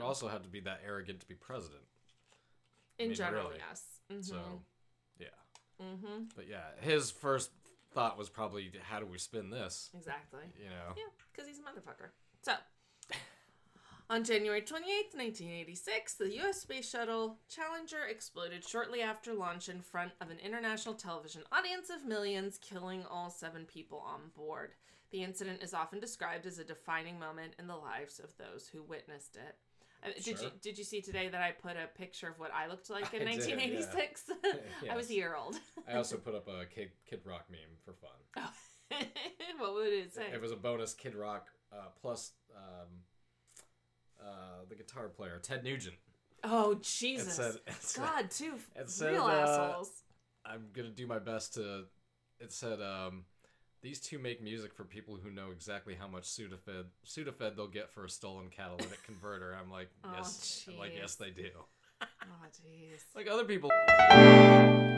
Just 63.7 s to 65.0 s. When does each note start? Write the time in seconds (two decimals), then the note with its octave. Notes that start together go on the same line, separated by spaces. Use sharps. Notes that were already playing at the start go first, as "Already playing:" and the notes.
Already playing: E5
63.88 E5
63.99 F#5
64.10 B2 A3 D4 G4 G5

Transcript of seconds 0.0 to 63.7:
also have to be that arrogant to be president. In mean, general, really. yes. Mhm. So, yeah. Mm-hmm. But yeah, his first thought was probably, "How do we spin this?" Exactly. You know. Yeah, because he's a motherfucker. So, on January 28th, 1986, the U.S. Space Shuttle Challenger exploded shortly after launch in front of an international television audience of millions, killing all seven people on board. The incident is often described as a defining moment in the lives of those who witnessed it. Uh, Did you did you see today that I put a picture of what I looked like in I did, yeah. 1986? I was a year old. I also put up a Kid, Kid Rock meme for fun. what would it say? It was a bonus Kid Rock uh, plus um, uh, the guitar player Ted Nugent. oh It Jesus! said, it said God, two it said, real uh, assholes. I'm gonna do my best to. It said um, these two make music for people who know exactly how much Sudafed Sudafed they'll get for a stolen catalytic converter. I'm like yes, I'm like yes they do. Oh jeez. Like other people